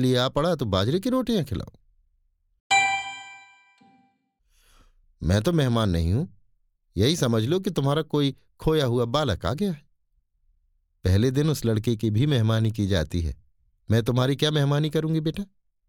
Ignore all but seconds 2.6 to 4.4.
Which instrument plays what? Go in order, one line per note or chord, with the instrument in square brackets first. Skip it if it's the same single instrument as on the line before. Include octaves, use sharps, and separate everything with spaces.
[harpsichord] G5 B5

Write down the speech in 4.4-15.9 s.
मैं तो मेहमान नहीं हूँ। यही समझ लो कि तुम्हारा कोई खोया हुआ बालक आ गया है। पहले दिन उस लड़के की भी मेहमानी की जाती है। मैं तुम्हारी क्या मेहमानी करूँगी बेटा?